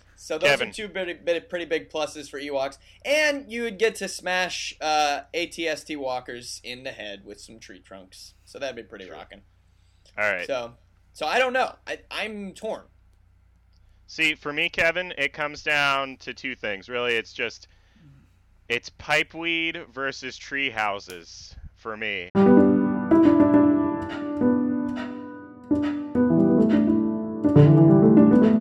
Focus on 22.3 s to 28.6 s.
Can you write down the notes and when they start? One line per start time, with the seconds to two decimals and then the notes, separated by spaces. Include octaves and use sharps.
22.35 G3
22.46 B3
22.57 D4
23.11 E4
23.25 D4
23.40 D4
23.54 D4
24.41 B3
25.71 D4
26.15 B3
26.30 E3
26.36 G3
26.49 B3
26.58 A3
26.73 D4
26.87 E4
27.44 D4
27.56 D3
27.66 E3
27.77 E3
27.88 G3
28.02 A3
28.17 D4
28.31 B3
28.42 A3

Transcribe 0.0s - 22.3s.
So those Kevin. are two pretty, pretty, pretty big pluses for Ewoks, and you would get to smash uh, ATST walkers in the head with some tree trunks. So that'd be pretty rocking. all right. So, so I don't know. I, I'm torn. See, for me, Kevin, it comes down to two things. Really, it's just it's pipeweed versus tree houses for me.